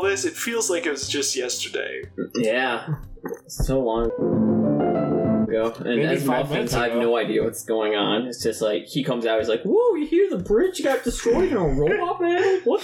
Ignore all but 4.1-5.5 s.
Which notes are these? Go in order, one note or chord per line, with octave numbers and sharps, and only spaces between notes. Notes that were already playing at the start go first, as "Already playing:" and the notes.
Already playing: B4
F3 A3
A2
F3 A3
D3 D5
F3 A3 F5
D3 E5
F3 A3
A2 E5